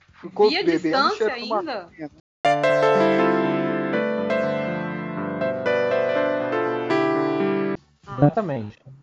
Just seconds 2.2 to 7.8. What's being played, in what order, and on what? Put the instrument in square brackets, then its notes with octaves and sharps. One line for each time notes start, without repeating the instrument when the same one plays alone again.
[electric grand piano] D3 D5 F5
C5 E5
D3
A4 C5
G3
E4
C4 F4 A4
D3
D3
A3 B4 D5
G2
C5 E5
D3
F3
A3
G2
B2 C5 E5
B2 B4 D5
B3 C5 E5
D5
D4 C5 E5
B2
F4 A4
B2
D3 E4 G4
D3
G3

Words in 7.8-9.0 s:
Ah, Exatamente.